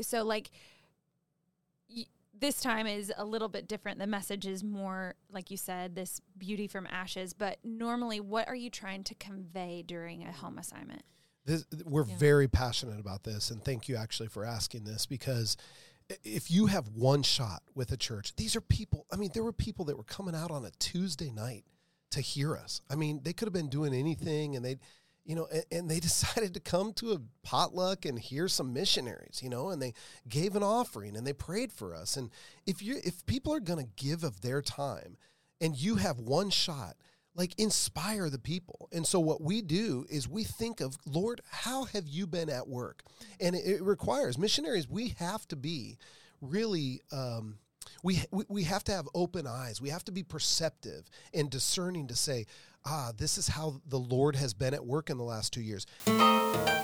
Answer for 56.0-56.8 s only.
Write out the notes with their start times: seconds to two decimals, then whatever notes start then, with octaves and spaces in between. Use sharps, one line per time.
56.07 A3
56.19 C4 D#5 A#5
56.54 D#2
56.67 G5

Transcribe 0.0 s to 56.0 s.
So like y- this time is a little bit different. The message is more like you said, this beauty from ashes, but normally what are you trying to convey during a home assignment? This, we're Yeah. very passionate about this, and thank you actually for asking this because if you have one shot with a church, these are people. I mean, there were people that were coming out on a Tuesday night to hear us. I mean, they could have been doing anything, and they you know, and, and, they decided to come to a potluck and hear some missionaries, you know, and they gave an offering and they prayed for us. And if you if people are going to give of their time and you have one shot, like inspire the people. And so what we do is we think of, Lord, how have you been at work? And it, it requires missionaries, we have to be really um, we, we we have to have open eyes. We have to be perceptive and discerning to say, ah, this is how the Lord has been at work in the last two years.